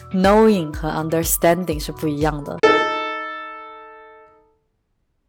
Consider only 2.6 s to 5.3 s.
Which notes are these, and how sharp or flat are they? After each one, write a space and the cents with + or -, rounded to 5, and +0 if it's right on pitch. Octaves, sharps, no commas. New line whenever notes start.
D#4 +0 A4 +0